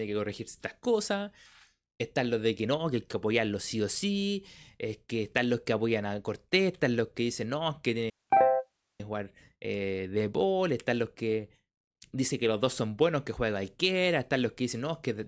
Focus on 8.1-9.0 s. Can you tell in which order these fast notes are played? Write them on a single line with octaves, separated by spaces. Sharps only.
G5 E5 C5